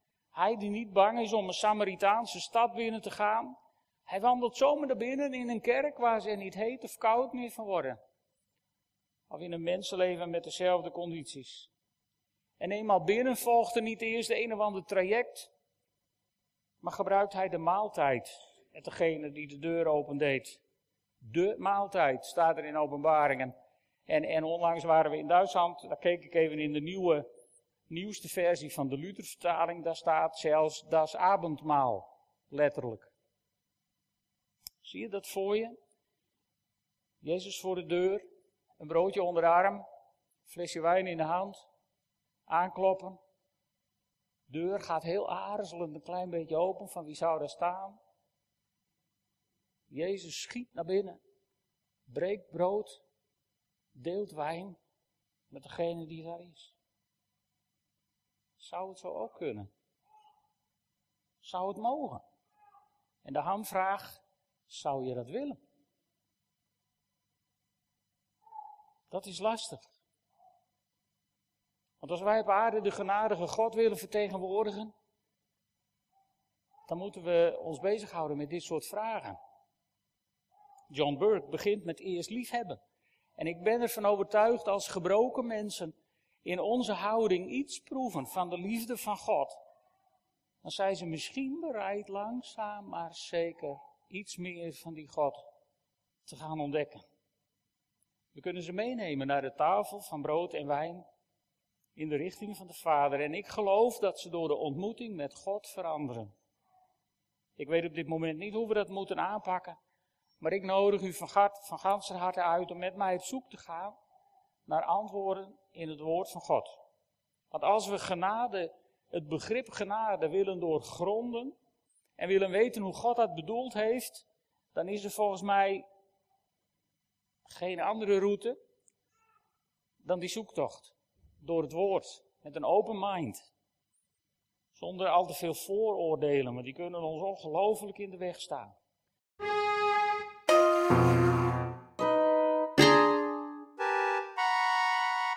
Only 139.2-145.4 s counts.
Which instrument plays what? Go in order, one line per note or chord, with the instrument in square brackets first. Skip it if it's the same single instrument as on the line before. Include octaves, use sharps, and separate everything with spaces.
[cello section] G#4
[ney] F4 [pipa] D#5
[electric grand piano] F2 B2
[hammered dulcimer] D#4 B4 D#5
[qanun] D4 G#4 A#5 C6
[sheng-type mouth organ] G4 A#4 B4 G#5 A5
F#5 A#5 B5 C#6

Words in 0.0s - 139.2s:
Hij die niet bang is om een Samaritaanse stad binnen te gaan. Hij wandelt zomaar naar binnen in een kerk waar ze niet heet of koud meer van worden of in een mensenleven met dezelfde condities. En eenmaal binnen volgt er niet eerst de een of ander traject, maar gebruikt hij de maaltijd. En degene die de deur opendeed. De maaltijd staat er in openbaringen. En, en onlangs waren we in Duitsland, daar keek ik even in de nieuwe, nieuwste versie van de Luthervertaling. Daar staat zelfs das avondmaal, letterlijk. Zie je dat voor je? Jezus voor de deur, een broodje onder de arm, flesje wijn in de hand, aankloppen. Deur gaat heel aarzelend een klein beetje open, van wie zou daar staan? Jezus schiet naar binnen, breekt brood, deelt wijn met degene die daar is. Zou het zo ook kunnen? Zou het mogen? En de hamvraag, zou je dat willen? Dat is lastig. Want als wij op aarde de genadige God willen vertegenwoordigen, dan moeten we ons bezighouden met dit soort vragen. John Burke begint met eerst liefhebben. En ik ben ervan overtuigd als gebroken mensen in onze houding iets proeven van de liefde van God, dan zijn ze misschien bereid langzaam maar zeker iets meer van die God te gaan ontdekken. We kunnen ze meenemen naar de tafel van brood en wijn in de richting van de Vader. En ik geloof dat ze door de ontmoeting met God veranderen. Ik weet op dit moment niet hoe we dat moeten aanpakken. Maar ik nodig u van, van ganser harte uit om met mij op zoek te gaan naar antwoorden in het woord van God. Want als we genade, het begrip genade willen doorgronden en willen weten hoe God dat bedoeld heeft, dan is er volgens mij geen andere route dan die zoektocht door het woord met een open mind. Zonder al te veel vooroordelen, maar die kunnen ons ongelooflijk in de weg staan.